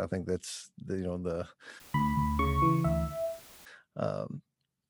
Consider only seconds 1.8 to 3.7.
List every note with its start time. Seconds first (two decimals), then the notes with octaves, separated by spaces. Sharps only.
1.94 D2 B5
2.17 D2
2.39 C#3 C#6
2.62 E3
2.84 D2 E5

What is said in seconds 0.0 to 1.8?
I think that's the, you know, the,